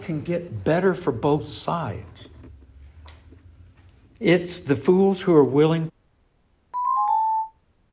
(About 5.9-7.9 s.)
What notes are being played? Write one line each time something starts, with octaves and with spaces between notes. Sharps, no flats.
B5
C6
G#5
A5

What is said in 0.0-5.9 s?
can get better for both sides. It's the fools who are willing